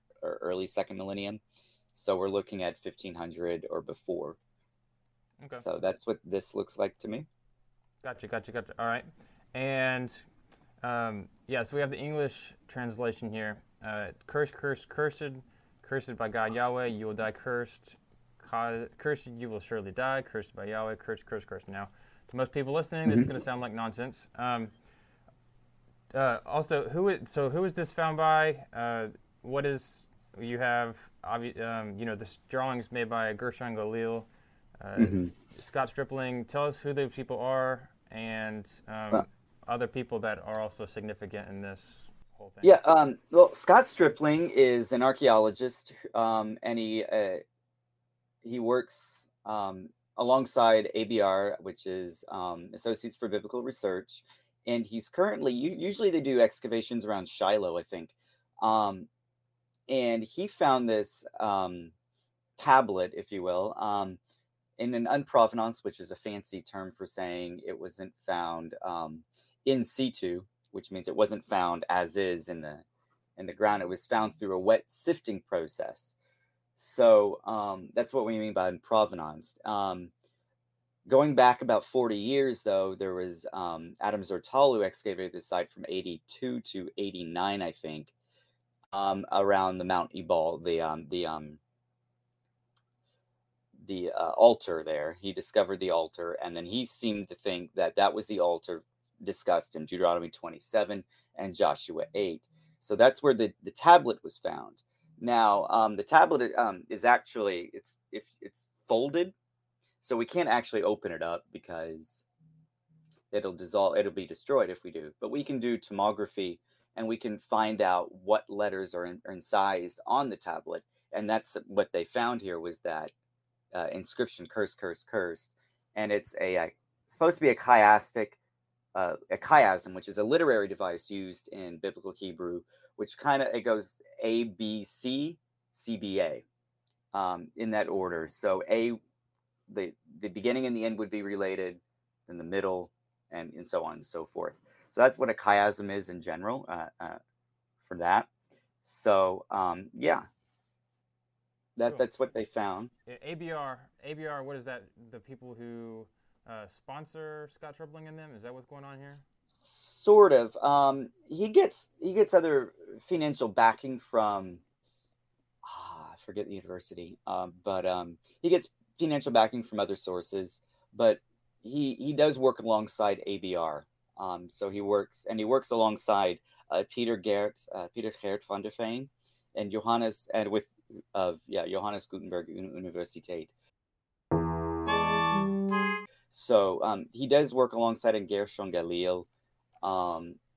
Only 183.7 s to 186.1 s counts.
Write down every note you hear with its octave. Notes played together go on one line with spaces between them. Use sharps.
E2
G#3 D5 A5 C#6
G3
G#4 C6